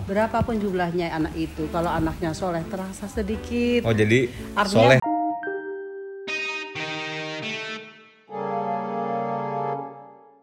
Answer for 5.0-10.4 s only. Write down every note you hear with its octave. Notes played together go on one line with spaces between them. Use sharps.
D#4 F5 A#5
G4 G6
D#4 D#5
D#3 D#4
A3
C#3 G3 A#3 G#4 A4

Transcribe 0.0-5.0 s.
berapapun jumlahnya anak itu, kalau anaknya soleh terasa sedikit. oh jadi Artinya soleh